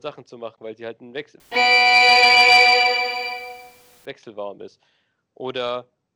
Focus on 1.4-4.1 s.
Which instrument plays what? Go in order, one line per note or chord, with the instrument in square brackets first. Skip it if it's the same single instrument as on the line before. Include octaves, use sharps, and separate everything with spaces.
[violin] B3 D7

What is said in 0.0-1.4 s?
Sachen zu machen, weil sie halt ein Wechsel,